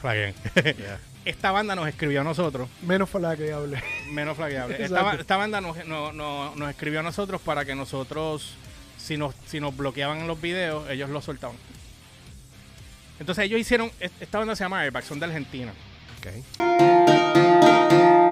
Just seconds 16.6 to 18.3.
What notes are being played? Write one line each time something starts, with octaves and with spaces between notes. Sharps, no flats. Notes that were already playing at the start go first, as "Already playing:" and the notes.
Already playing: F4 A#4
F3
D#4 A#4
F3
D#4 A#4
F3